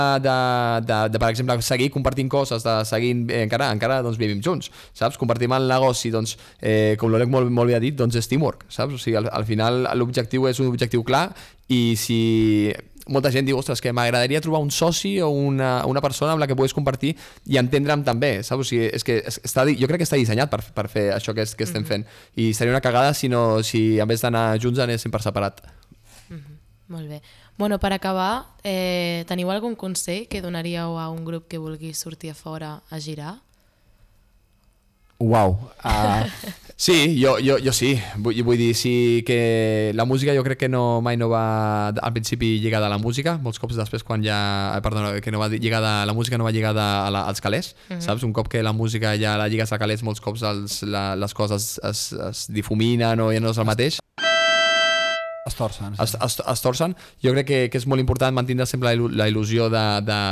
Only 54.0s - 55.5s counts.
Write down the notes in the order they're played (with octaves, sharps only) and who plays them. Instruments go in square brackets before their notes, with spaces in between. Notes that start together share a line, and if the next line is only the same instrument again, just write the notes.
[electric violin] E5 G6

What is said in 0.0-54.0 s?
de, de, de, per exemple, seguir compartint coses, de seguir, eh, encara, encara doncs, vivim junts, saps? Compartim el negoci, doncs, eh, com l'Oleg molt, molt bé ha dit, doncs és teamwork, saps? O sigui, al, al final l'objectiu és un objectiu clar i si molta gent diu, ostres, que m'agradaria trobar un soci o una, una persona amb la que puguis compartir i entendre'm també, saps? O sigui, és que es- està, jo crec que està dissenyat per, per fer això que, es, que estem fent i seria una cagada si, no, si en vez d'anar junts anéssim per separat. Molt bé. Bueno, per acabar, eh, teniu algun consell que donaríeu a un grup que vulgui sortir a fora a girar? Uau. Uh, sí, jo, jo, jo sí. Vull, vull dir, sí que la música jo crec que no, mai no va al principi lligada a la música, molts cops després quan ja... eh, Perdona, que no va lligada, la música no va lligada a la, als calés, Mhm. saps? Un cop que la música ja la lligues a calés, molts cops els, la, les coses es, es difuminen o ja no és el mateix.